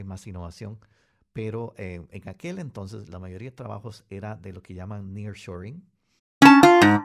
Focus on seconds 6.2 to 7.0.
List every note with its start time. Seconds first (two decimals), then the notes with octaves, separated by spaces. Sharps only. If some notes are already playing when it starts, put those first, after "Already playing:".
6.42 C#4 A5
6.63 F4
6.82 G#2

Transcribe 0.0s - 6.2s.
hay más innovación, pero eh, en aquel entonces la mayoría de trabajos era de lo que llaman nearshoring,